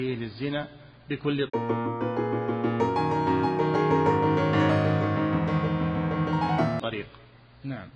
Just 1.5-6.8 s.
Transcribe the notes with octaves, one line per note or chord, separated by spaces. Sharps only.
A#2 A#4
A#2 A#4
A#2
A#2 B4
A#2 G#4
A#2
A#2
A#2
F#2 A#4
D#3 G#5
D#3 A#5
F#2 A#5
F#2 G#5
D#3 A#4
D#3 G#4
F#2 A#4
G#2 A#4
D#3
D#3 C#5
G#2
C#5
G#2 D#5
D#3
D#3
G#2
E2
D#3
D#3
E2
E2
D#3
D#3
A#5
E2 G#5
F#5
A#2 E5